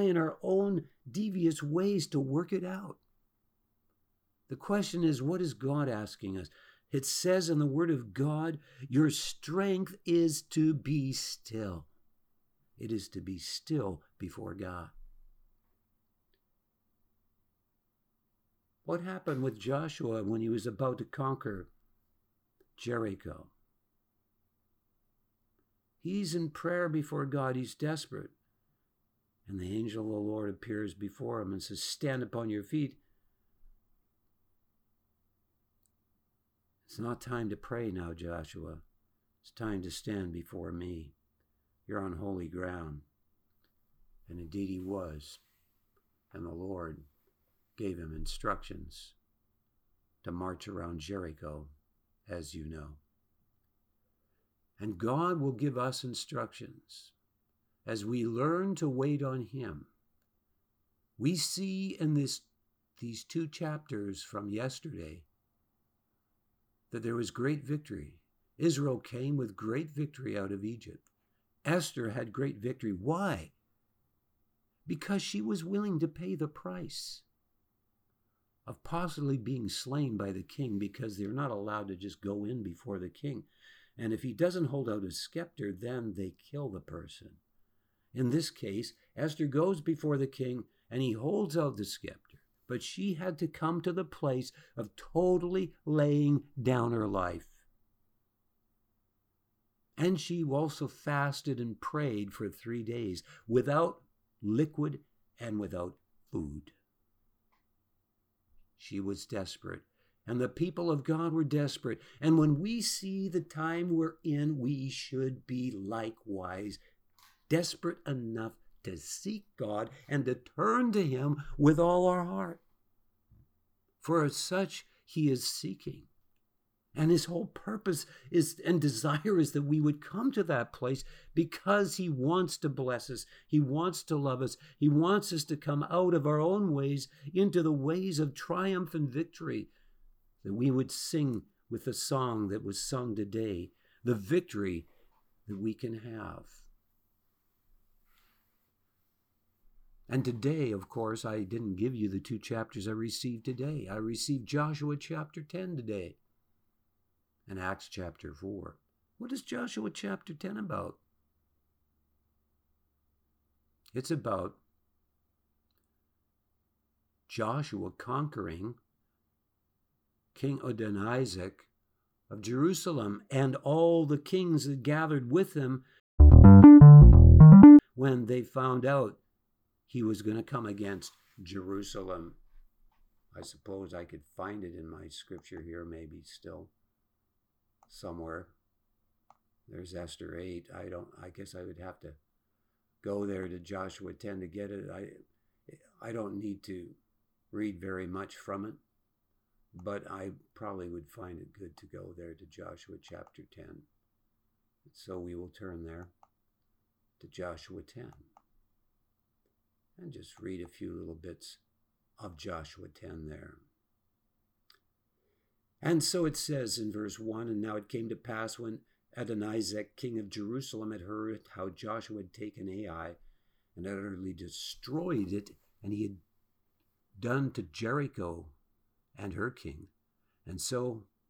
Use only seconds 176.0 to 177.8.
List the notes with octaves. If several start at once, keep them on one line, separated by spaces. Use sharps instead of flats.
D2
D#1
G2
D4
D3
A#1
E1
D#3
G3
D4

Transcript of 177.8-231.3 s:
when they found out he was going to come against Jerusalem. I suppose I could find it in my scripture here, maybe still somewhere. There's Esther 8. I don't I guess I would have to go there to Joshua 10 to get it. I I don't need to read very much from it, but I probably would find it good to go there to Joshua chapter 10. So we will turn there to Joshua 10 and just read a few little bits of Joshua 10 there. And so it says in verse 1 And now it came to pass when Adonizek, king of Jerusalem, had heard how Joshua had taken Ai and utterly destroyed it, and he had done to Jericho and her king, and so